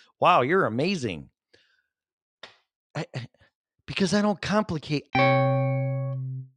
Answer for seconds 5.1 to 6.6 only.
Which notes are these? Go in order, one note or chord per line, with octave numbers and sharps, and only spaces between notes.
C3 C#5 G5